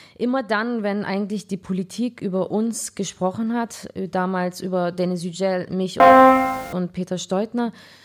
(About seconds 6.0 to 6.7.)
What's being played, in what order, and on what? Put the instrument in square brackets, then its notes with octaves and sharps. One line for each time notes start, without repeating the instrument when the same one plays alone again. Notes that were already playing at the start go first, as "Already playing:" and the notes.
Already playing: [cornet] C4 [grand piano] F5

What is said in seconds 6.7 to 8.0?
und Peter Steutner,